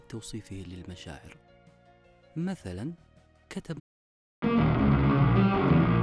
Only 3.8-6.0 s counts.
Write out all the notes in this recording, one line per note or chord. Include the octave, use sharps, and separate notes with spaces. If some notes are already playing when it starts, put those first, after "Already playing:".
A#3
D#1
C#2
C#2
C#3
A#1
G3
F#1
E2
A#1